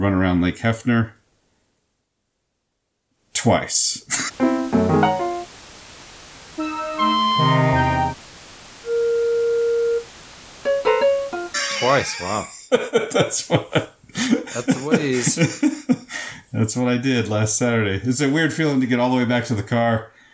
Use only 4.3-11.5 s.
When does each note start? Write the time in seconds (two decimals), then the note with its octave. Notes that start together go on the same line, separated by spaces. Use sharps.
4.40 C4 E4
4.73 F#2 A3
4.89 D#3 G#3
5.03 C#5 F#5 A#5
5.19 F4
6.58 D#4 E6
6.99 A3 C6
7.38 C3 D#3 D#4
7.72 E2 G5 A#5
8.86 A#4
10.65 C#5
10.85 A4 B4 C5 A#5
11.01 C#5
11.33 F4